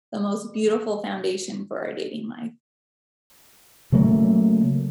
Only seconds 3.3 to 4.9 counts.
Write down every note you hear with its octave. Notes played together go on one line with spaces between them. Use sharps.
C#3 F#3 A3 A#3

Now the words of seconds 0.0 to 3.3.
the most beautiful foundation for our dating life.